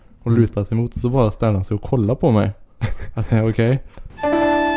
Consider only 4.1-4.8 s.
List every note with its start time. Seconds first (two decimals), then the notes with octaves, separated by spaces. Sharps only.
4.23 D4 A5
4.32 E4
4.41 D4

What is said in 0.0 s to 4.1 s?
Och Mm. lutade sig emot och så bara ställde han sig och kollade på mig. Jag tänkte okej.